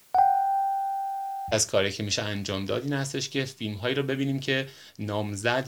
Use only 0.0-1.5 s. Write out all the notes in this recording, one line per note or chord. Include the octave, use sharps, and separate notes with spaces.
F#5 G5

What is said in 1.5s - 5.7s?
از کاری که میشه انجام داد این هستش که فیلم هایی رو ببینیم که نامزد